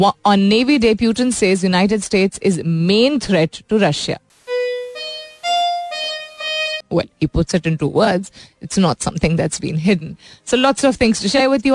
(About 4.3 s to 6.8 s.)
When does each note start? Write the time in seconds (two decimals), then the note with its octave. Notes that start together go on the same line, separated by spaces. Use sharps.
4.48 B4
4.96 D#5
5.44 F5
5.92 D#5
6.39 D#5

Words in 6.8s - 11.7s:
Well, he puts it into words. It's not something that's been hidden. So lots of things to share with you.